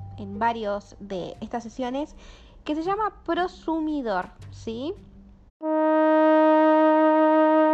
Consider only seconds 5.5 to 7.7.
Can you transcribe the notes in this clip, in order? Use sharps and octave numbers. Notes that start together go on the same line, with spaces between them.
D#4